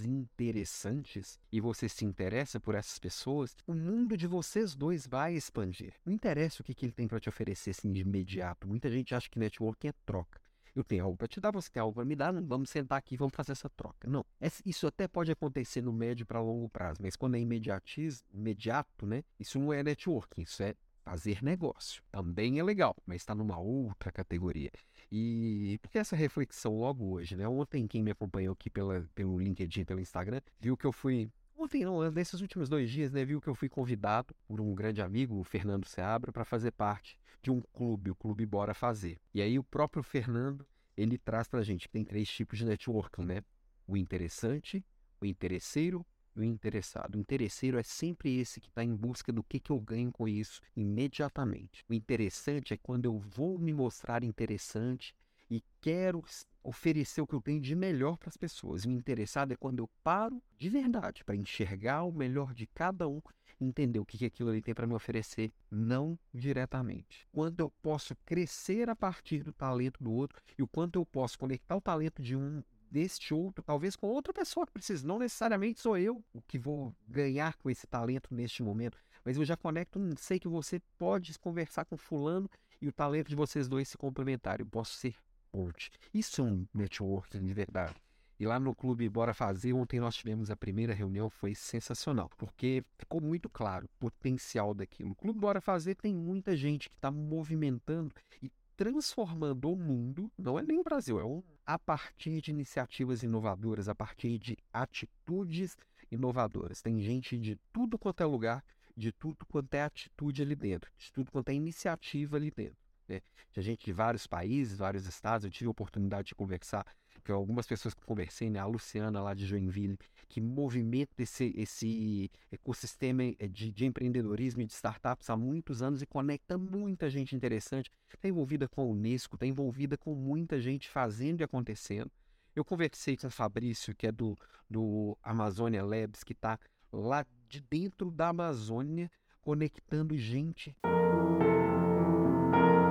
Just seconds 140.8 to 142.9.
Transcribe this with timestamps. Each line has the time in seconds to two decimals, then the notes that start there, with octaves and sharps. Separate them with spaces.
140.84 F2 A#4
141.12 E3
141.40 C3 A4
141.68 F2
141.96 E3
142.25 C3
142.52 F2 A#4